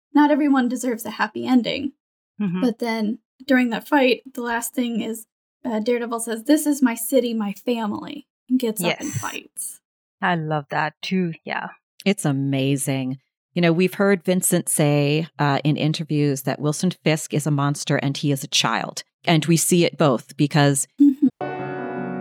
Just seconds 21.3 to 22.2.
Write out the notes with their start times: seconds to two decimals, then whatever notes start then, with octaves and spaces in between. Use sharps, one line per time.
21.41 C#3 D4 F#4
21.59 C#3
21.78 B3
21.96 F#3